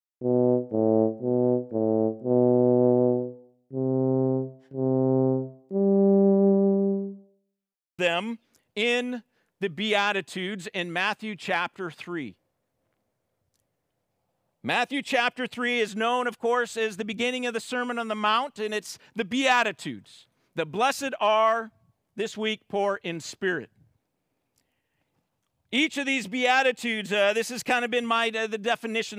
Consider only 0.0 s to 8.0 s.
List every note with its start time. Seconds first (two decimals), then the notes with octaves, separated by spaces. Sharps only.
0.23 B2
0.72 A2
1.22 B2
1.73 A2
2.24 B2
3.73 C3
4.74 C3
5.74 G3